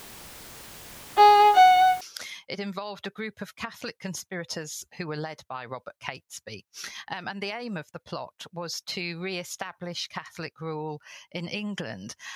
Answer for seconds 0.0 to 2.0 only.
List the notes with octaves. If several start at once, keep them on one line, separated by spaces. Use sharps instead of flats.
G#4
F#5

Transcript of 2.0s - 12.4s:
It involved a group of Catholic conspirators who were led by Robert Catesby, um, and the aim of the plot was to re-establish Catholic rule in England,